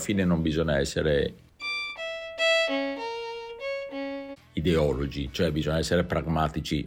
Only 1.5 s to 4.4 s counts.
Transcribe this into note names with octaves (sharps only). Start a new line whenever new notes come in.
D6
E5
E5
C#4
A#4
C#5
C#4